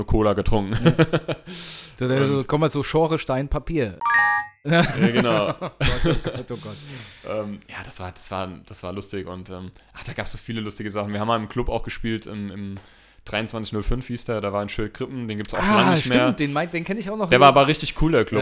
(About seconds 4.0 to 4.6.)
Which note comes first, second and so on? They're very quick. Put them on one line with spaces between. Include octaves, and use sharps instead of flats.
A#5 D6 G#6 A#6 G#5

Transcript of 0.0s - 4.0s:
Cola getrunken. Da, so, kommen wir zu Schore, Stein, Papier.